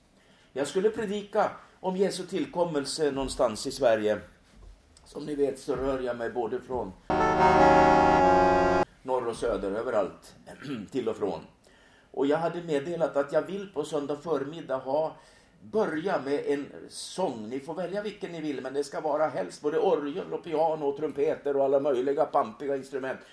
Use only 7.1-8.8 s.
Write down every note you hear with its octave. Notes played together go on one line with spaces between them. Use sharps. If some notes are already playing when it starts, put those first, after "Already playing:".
Already playing: D#2 D#3 F#3
A4
D#4
C#4
F#2 F3